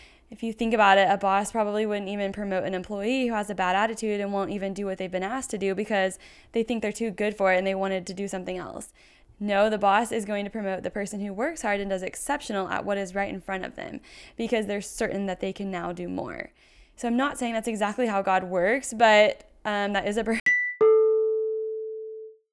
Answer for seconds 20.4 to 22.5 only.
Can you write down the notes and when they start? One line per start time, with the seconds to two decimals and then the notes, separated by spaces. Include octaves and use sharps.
20.46 B6
20.81 A4